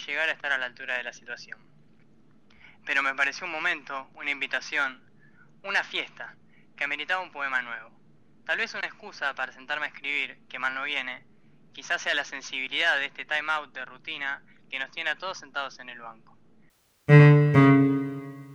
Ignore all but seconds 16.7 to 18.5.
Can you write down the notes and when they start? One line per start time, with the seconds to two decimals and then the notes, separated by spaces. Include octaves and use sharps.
17.09 D3
17.55 C#3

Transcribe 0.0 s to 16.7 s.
llegar a estar a la altura de la situación. Pero me pareció un momento, una invitación, una fiesta, que ameritaba un poema nuevo. Tal vez una excusa para sentarme a escribir, que mal no viene, quizás sea la sensibilidad de este time out de rutina que nos tiene a todos sentados en el banco.